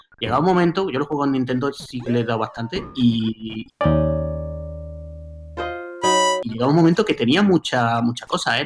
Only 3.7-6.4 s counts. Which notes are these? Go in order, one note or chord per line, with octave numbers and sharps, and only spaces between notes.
D#2 C#4 D#4 D5
F4 C5 D#5
F#3 D#4 B5